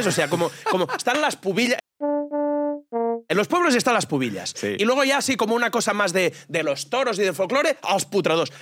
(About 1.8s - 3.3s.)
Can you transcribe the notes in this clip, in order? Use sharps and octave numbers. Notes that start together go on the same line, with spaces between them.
D4
D4
A#3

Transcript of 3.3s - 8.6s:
En los pueblos están las pubillas. Sí. Y luego ya así como una cosa más de, de los toros y del folclore, a los putrados.